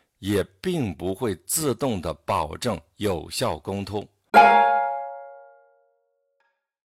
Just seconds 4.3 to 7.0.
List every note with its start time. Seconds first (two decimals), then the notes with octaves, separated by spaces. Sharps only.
4.34 A#4 C#5 F5 G#5